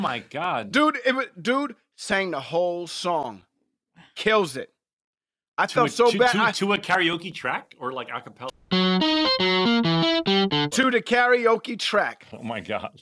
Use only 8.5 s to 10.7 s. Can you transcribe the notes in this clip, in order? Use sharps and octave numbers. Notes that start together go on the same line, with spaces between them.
F#3
D#4
C5
F#3
A#3
E3
E4
G3
D3